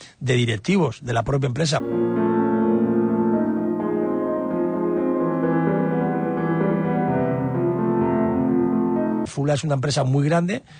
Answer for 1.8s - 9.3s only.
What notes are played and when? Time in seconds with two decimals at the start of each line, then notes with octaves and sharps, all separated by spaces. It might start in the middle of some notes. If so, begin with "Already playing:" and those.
Already playing: A#2 C#4
1.92 F3
2.16 A3
2.39 C#4
2.62 A#2
2.86 F3
3.09 A3
3.33 D#4
3.56 F3
3.80 G#3
4.03 C4
4.26 D#4
4.51 F3
4.74 G#3
4.96 C4
5.20 E3
5.43 E3
5.67 G3
5.91 B3
6.14 E3
6.37 E3
6.61 G3
6.85 B3
7.08 C3
7.31 C3
7.54 F3
7.78 A3
8.01 C3
8.25 C3
8.49 F3
8.72 A3
8.96 D#4